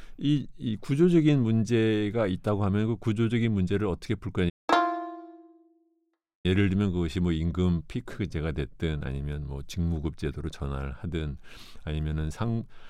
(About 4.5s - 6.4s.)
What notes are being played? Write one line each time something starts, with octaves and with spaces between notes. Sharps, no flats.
E4 F4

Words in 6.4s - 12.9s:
예를 들면 그것이 뭐 임금 피크제가 됐든 아니면 뭐 직무급 제도로 전환을 하든 아니면은 상